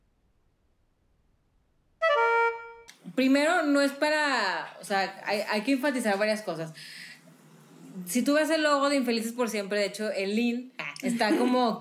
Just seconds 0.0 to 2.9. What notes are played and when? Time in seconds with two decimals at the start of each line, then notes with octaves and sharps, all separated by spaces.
2.02 E5
2.09 D5
2.16 A#4